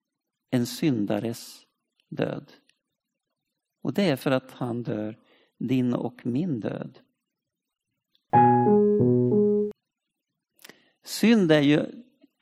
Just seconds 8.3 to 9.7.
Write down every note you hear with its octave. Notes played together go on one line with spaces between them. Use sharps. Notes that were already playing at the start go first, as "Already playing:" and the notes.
B2 G#5
G#3
B2
G#3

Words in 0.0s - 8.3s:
en syndares död. Och det är för att han dör din och min död.